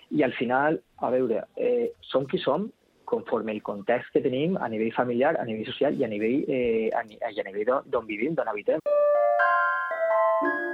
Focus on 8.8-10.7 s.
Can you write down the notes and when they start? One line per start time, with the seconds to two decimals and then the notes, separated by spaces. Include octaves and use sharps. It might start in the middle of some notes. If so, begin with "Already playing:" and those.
8.86 D5
9.15 F5
9.39 F#5 C6 F6 G6 G#6
9.91 E5
10.10 A5 C6 B6
10.41 D4 F4 G#6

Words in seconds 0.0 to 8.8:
I al final, a veure, eh, som qui som conforme el context que tenim a nivell familiar, a nivell social i a nivell, eh, a, a nivell d'on vivim, d'on habitem.